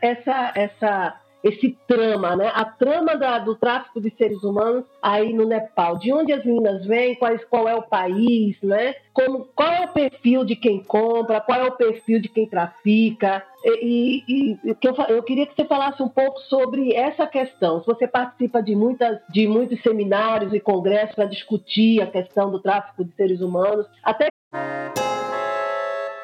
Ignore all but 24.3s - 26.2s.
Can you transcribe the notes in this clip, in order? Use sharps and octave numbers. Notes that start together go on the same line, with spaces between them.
C#3 D#4 F4
D2 A#2 C4 G#4 C5
C#5 E5 A5